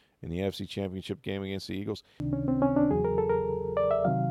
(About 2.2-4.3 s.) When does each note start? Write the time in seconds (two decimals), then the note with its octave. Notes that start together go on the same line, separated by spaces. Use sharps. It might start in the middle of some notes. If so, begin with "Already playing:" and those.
Already playing: C#2 C3 D#3 D4
2.33 C#4
2.48 C4
2.62 C#4
2.76 D4
2.91 E2 C#3 F#3 G#4
3.05 A#4
3.18 A4
3.29 A#4
3.77 D5
3.91 E5
4.05 C3 D#3 F#3 F5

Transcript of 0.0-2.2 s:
in the NFC Championship game against the Eagles,